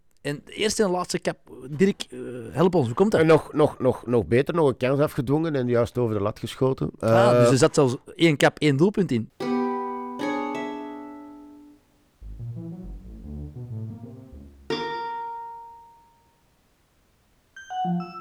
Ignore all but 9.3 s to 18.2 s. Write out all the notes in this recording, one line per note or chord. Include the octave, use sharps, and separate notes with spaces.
B3 G4
D4 G#4 C#5
E5
G#1
A#2
E3
F#3
F#1
A1
D2
B2
A2
A#3
C3
C#2
A#4 D6
G6
F#5
F3
E6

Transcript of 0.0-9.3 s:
En de eerste en laatste cap. Dirk, help ons, hoe komt dat? En nog, nog, nog, nog beter, nog een kans afgedwongen en juist over de lat geschoten. ah, Eh, dus er zat zelfs één cap, één doelpunt in.